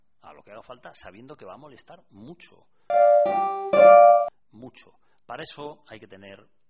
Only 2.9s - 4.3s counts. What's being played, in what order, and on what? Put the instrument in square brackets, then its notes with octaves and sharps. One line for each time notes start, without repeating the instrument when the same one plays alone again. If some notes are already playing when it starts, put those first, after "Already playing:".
Already playing: [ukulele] D5 F5
G4
D5 F5